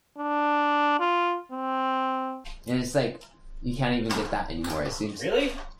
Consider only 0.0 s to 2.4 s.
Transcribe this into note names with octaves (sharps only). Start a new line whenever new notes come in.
D4
F4
C4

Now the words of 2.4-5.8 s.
And it's like you can't even get that anymore. It seems. Really?